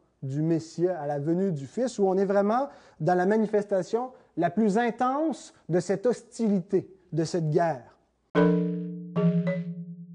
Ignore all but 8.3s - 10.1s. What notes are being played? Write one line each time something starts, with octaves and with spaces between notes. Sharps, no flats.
F3 D4 A4 A#4 D5 B5
E3 F3 G#4
C#5